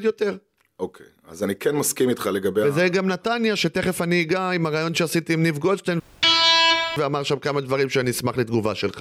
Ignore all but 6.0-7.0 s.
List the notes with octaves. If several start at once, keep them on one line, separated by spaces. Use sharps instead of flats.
E4